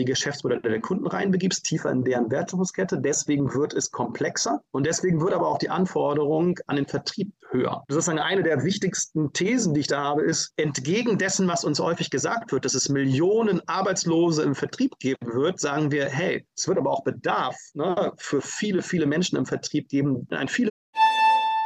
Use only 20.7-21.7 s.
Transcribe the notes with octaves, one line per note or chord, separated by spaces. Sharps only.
A5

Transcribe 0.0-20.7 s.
die Geschäftsmodelle der Kunden reinbegibst, tiefer in deren Wertschöpfungskette. Deswegen wird es komplexer und deswegen wird aber aber auch die Anforderung an den Vertrieb höher. Das ist eine der wichtigsten Thesen, die ich da habe, ist, entgegen dessen, was uns häufig gesagt wird, dass es Millionen Arbeitslose im Vertrieb geben wird, sagen wir, hey, es wird aber auch Bedarf ne, für viele, viele Menschen im Vertrieb geben, die ein viel